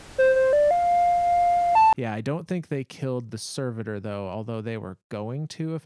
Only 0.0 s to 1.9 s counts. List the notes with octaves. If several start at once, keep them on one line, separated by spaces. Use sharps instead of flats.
C5
C5
D5
F5
A5